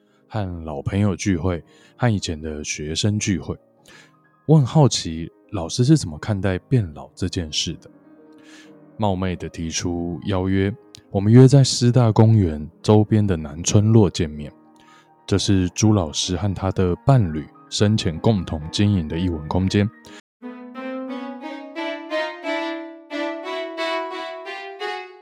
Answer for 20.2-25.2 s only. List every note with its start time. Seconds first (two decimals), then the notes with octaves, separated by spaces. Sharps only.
20.42 A3 B3
20.75 A#3 C4
21.09 B3 C#4
21.42 C#4 D#4
21.76 D4 E4
22.10 D#4 F4
22.44 D4 E4
23.11 D4 E4
23.45 E4 F#4
23.78 E4 F#4
24.12 E4 F#4
24.46 F4 G4
24.80 F#4 G#4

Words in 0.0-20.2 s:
和老朋友聚会，和以前的学生聚会。我很好奇，老师是怎么看待变老这件事的？冒昧的提出邀约，我们约在师大公园周边的南村落见面。这是朱老师和他的伴侣生前共同经营的艺文空间，